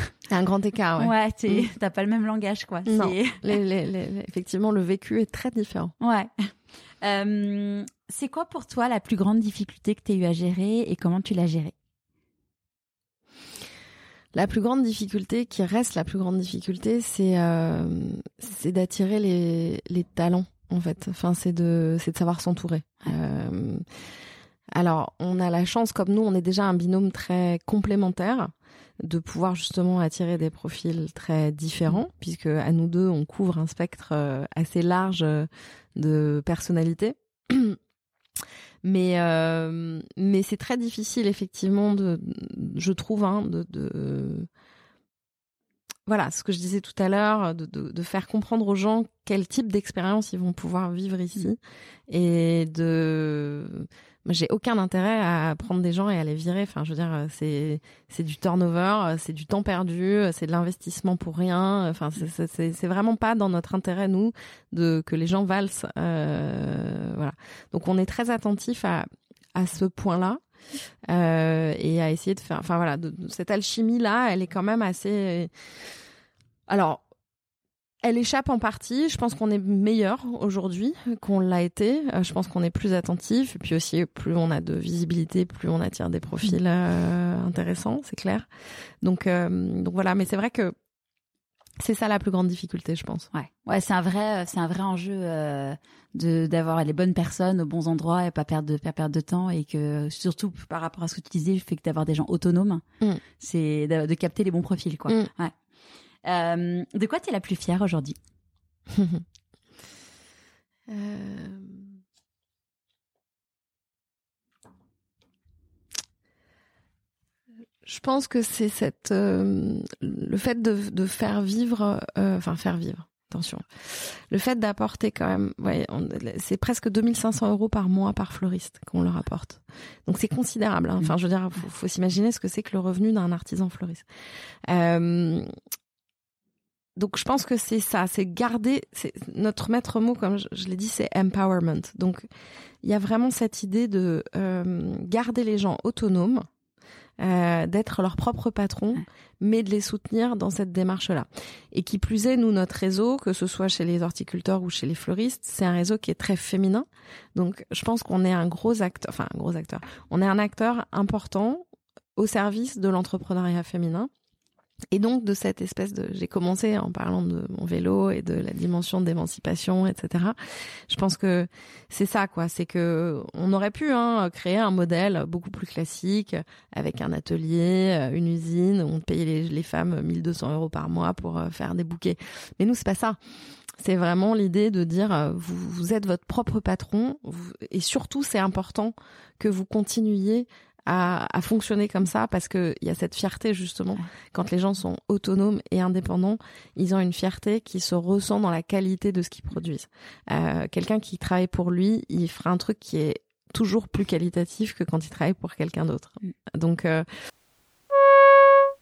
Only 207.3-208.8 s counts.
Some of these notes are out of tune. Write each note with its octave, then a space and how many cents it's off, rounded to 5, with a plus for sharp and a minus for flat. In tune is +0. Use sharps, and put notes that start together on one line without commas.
C#5 -10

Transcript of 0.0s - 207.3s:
un grand écart ouais. Ouais t'es mm. t'as pas le même langage quoi. Non. Les, les, les, effectivement le vécu est très différent. Ouais. Euh, c'est quoi pour toi la plus grande difficulté que t'aies eu à gérer et comment tu l'as gérée? La plus grande difficulté, qui reste la plus grande difficulté, c'est euh, c'est d'attirer les, les talents en fait. Enfin, c'est de c'est de savoir s'entourer. Euh, alors, on a la chance, comme nous, on est déjà un binôme très complémentaire, de pouvoir justement attirer des profils très différents, puisque à nous deux, on couvre un spectre euh, assez large de personnalités. mais euh, mais c'est très difficile effectivement de, je trouve, hein, de, de voilà, ce que je disais tout à l'heure, de, de, de, faire comprendre aux gens quel type d'expérience ils vont pouvoir vivre ici, mm. et de, j'ai aucun intérêt à prendre des gens et à les virer. Enfin, je veux dire, c'est c'est du turnover, c'est du temps perdu, c'est de l'investissement pour rien. Enfin, c'est c'est vraiment pas dans notre intérêt nous de que les gens valsent. Euh, voilà. Donc, on est très attentif à à ce point-là. Euh, et à essayer de faire. Enfin voilà, cette alchimie là, elle est quand même assez. Alors, elle échappe en partie. Je pense qu'on est meilleur aujourd'hui qu'on l'a été. Euh, je pense qu'on est plus attentif. Et puis aussi, plus on a de visibilité, plus on attire des profils euh, intéressants, c'est clair. Donc, euh, donc voilà. Mais c'est vrai que c'est ça la plus grande difficulté, je pense. Ouais, ouais, c'est un vrai, c'est un vrai enjeu euh, de d'avoir les bonnes personnes aux bons endroits et pas perdre de pas perdre de temps et que surtout par rapport à ce que tu disais, le fait que d'avoir des gens autonomes, mm. c'est de, capter les bons profils, quoi. Mm. Ouais. Euh, de quoi t'es la plus fière aujourd'hui euh... Je pense que c'est cette euh, le fait de, faire vivre, enfin faire vivre. Attention, le fait d'apporter quand même, ouais, c'est presque 2500 euros par mois par fleuriste qu'on leur apporte. Donc c'est considérable. Hein. Enfin, je veux dire, faut, faut s'imaginer ce que c'est que le revenu d'un artisan fleuriste. Donc je pense que c'est ça, c'est garder, c'est notre maître mot, comme je, je l'ai dit, c'est empowerment. Donc il y a vraiment cette idée de euh, garder les gens autonomes euh, d'être leur propre patron, mais de les soutenir dans cette démarche-là. Et qui plus est, nous, notre réseau, que ce soit chez les horticulteurs ou chez les fleuristes, c'est un réseau qui est très féminin. Donc, je pense qu'on est un gros acteur, enfin, un gros acteur. On est un acteur important au service de l'entrepreneuriat féminin et donc de cette espèce de, j'ai commencé en parlant de mon vélo et de la dimension d'émancipation, etc. Je pense que c'est ça, quoi. C'est que on aurait pu hein, créer un modèle beaucoup plus classique avec un atelier, une usine où on payait les, femmes 1200 euros par mois pour euh, faire des bouquets. Mais nous, c'est pas ça. C'est vraiment l'idée de dire euh, vous êtes votre propre patron et surtout c'est important que vous continuiez à, à, fonctionner comme ça parce que il y a cette fierté justement quand les gens sont autonomes et indépendants, ils ont une fierté qui se ressent dans la qualité de ce qu'ils produisent. Euh, Quelqu'un qui travaille pour lui, il fera un truc qui est toujours plus qualitatif que quand il travaille pour quelqu'un d'autre. Mm. Donc euh,